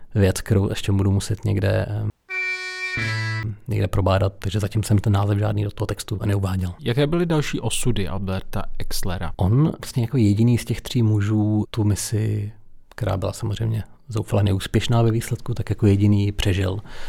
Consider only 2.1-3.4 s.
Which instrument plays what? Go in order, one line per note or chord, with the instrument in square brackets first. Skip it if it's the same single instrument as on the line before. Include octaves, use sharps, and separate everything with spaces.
[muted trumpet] F#4 [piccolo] D7
[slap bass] A2 [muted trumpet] E4